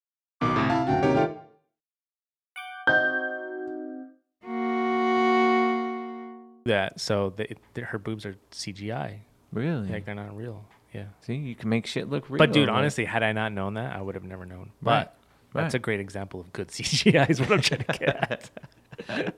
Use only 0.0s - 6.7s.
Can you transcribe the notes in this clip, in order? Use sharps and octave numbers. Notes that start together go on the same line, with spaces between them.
B1 B2 D#3 D6
D2 A2 C3
E4 F5 A5
F#1 D2 F#4 G5
C3 D#3 A#3 G4 C#5
D#3 A3 F4 G5
F#5 D6 G6
C4 D#4 F#4 G6
A#3 F#4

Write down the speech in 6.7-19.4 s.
that. So they- her boobs are CGI. Really? Like they're not real. Yeah. See, you can make shit look real. but dude, honestly, had I not known that, I would have never known. Right. But that's Right. a great example of good CGI is what I'm trying to get at.